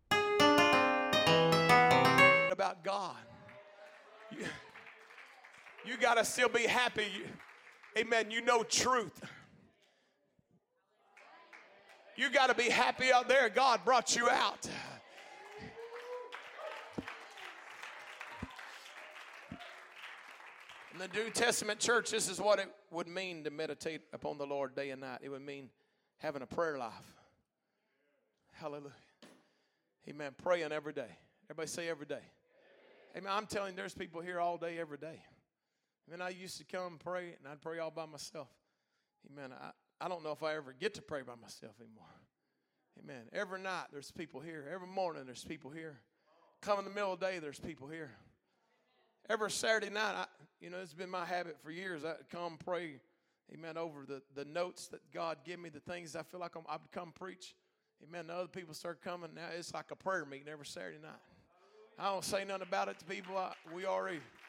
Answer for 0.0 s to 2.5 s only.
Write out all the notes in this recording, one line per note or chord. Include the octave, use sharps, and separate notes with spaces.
G#4
D4
F4
C4
D#5
E3
E5
B3
C3
C4
C#5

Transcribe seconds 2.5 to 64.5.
about God. You, you got to still be happy. Amen. You know truth. You got to be happy out there. God brought you out. In the New Testament church, this is what it would mean to meditate upon the Lord day and night. It would mean having a prayer life. Hallelujah. Amen. Praying every day. Everybody say every day. Amen. I'm telling you, there's people here all day, every day. Amen. I used to come pray, and I'd pray all by myself. Amen. I, I don't know if I ever get to pray by myself anymore. Amen. Every night there's people here. Every morning there's people here. Come in the middle of the day, there's people here. Every Saturday night, I, you know, it's been my habit for years. I come pray amen, over the, the notes that God give me, the things I feel like I'm, I've come preach. Amen. The other people start coming. Now it's like a prayer meeting every Saturday night. I don't say nothing about it to people. I, we already